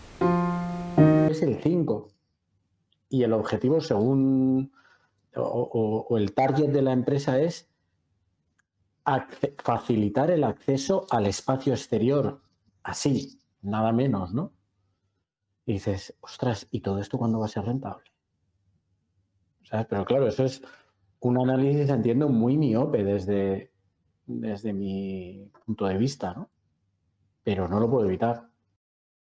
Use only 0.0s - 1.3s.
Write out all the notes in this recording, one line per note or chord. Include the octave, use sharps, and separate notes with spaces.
F3 F4
D#3 D#4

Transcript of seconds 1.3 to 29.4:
es el 5. Y el objetivo, según. O, el target de la empresa es facilitar el acceso al espacio exterior. Así, nada menos, ¿no? Y dices, ostras, ¿y todo esto cuándo va a ser rentable? Pero claro, eso es un análisis, entiendo, muy miope desde, desde mi punto de vista, ¿no? Pero no lo puedo evitar.